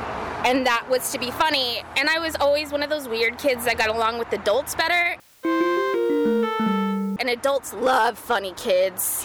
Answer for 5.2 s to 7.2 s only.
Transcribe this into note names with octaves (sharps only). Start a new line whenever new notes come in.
E4 C5
F4
G4
F4 A#4
D4
A3
A4
A3
G3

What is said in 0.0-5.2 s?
And that was to be funny. And I was always one of those weird kids that got along with adults better.